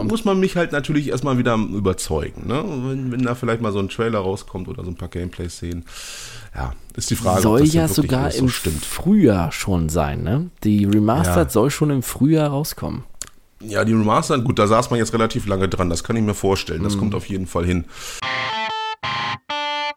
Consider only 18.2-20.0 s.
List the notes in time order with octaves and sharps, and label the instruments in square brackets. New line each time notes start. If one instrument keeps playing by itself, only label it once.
[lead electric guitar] A#2 C4
A3 A4
A4
G#2 C3
D4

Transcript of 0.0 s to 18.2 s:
muss man mich halt natürlich erstmal wieder überzeugen. Ne? Wenn, wenn, da vielleicht mal so ein Trailer rauskommt oder so ein paar Gameplay-Szenen. Ja, ist die Frage. Soll ja sogar so im stimmt. Frühjahr schon sein, ne? Die Remastered ja. soll schon im Frühjahr rauskommen. Ja, die Remastered, gut, da saß man jetzt relativ lange dran, das kann ich mir vorstellen. Das mm. kommt auf jeden Fall hin.